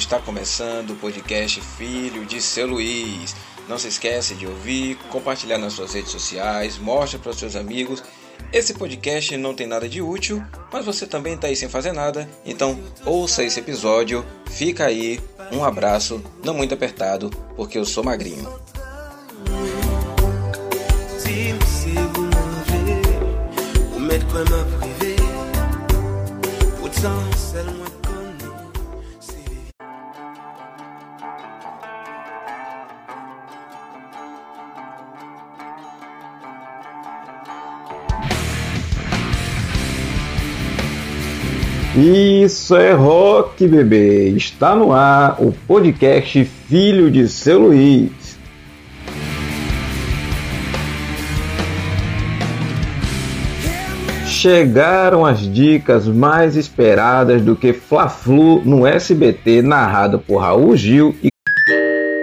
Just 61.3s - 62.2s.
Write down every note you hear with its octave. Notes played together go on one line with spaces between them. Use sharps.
G#6
A6
D#4 G4 A#4 D5 A#6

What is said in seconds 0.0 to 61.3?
Está começando o podcast Filho de Seu Luiz. Não se esquece de ouvir, compartilhar nas suas redes sociais, mostre para os seus amigos. Esse podcast não tem nada de útil, mas você também está aí sem fazer nada, então ouça esse episódio, fica aí, um abraço, não muito apertado, porque eu sou magrinho. Isso é rock, bebê! Está no ar o podcast Filho de Seu Luiz. Chegaram as dicas mais esperadas do que Fla-Flu no SBT, narrado por Raul Gil e